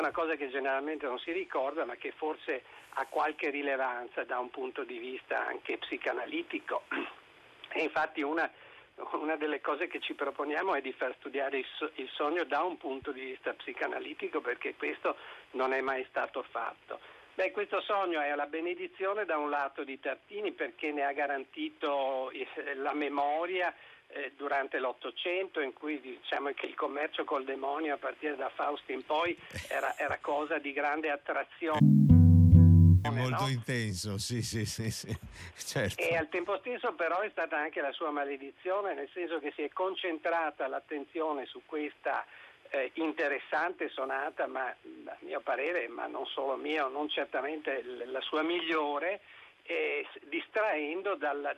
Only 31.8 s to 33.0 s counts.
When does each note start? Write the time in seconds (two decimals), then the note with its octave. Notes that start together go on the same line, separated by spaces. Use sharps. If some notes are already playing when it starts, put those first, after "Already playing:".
Already playing: D3 G#3 B3 D4
32.09 F#2 E3 B3
32.52 F#2 E3 B3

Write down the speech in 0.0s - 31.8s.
una cosa che generalmente non si ricorda, ma che forse ha qualche rilevanza da un punto di vista anche psicanalitico. E infatti una una delle cose che ci proponiamo è di far studiare il, sogno da un punto di vista psicanalitico perché questo non è mai stato fatto. Beh, questo sogno è la benedizione da un lato di Tartini perché ne ha garantito eh, la memoria eh, durante l'Ottocento in cui diciamo che il commercio col demonio a partire da Fausto in poi era, era cosa di grande attrazione.